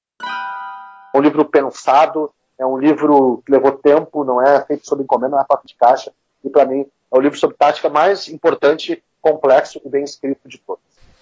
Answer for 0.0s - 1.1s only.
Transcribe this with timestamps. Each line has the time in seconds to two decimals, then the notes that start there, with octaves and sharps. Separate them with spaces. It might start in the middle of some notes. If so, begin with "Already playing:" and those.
0.20 F#6
0.23 B5
0.26 G5
0.29 D#6
0.32 F6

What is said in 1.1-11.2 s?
um livro pensado, é um livro que levou tempo, não é feito sob encomenda, não é fato de caixa. E para mim é o livro sobre tática mais importante, complexo e bem escrito de todos.